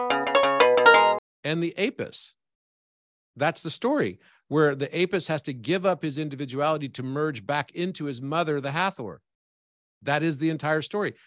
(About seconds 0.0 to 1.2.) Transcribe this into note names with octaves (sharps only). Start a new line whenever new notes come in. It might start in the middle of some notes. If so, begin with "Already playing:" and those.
Already playing: B3
C#3
C#3
C#5
C#3
B2 B4
B2
A#4
G#3